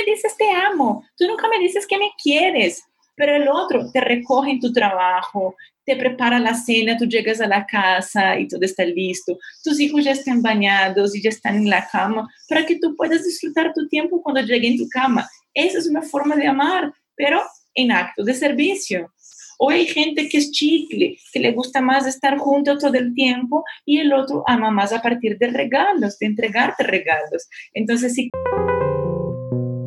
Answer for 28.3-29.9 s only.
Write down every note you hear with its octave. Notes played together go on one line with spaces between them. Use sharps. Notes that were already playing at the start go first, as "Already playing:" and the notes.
F2 C5
B4
G4
F2 G#4
B4
D3 C5
F3
B2
B2